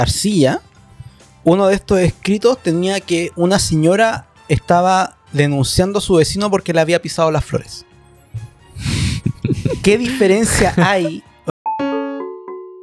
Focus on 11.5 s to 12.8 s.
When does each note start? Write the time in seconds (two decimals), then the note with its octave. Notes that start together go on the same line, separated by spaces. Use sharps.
11.66 A5
11.79 C#4
11.92 A4
12.20 F#4
12.48 F#4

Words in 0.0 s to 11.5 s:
arcilla. uno de estos escritos tenía que una señora estaba denunciando a su vecino porque le había pisado las flores. ¿Qué diferencia hay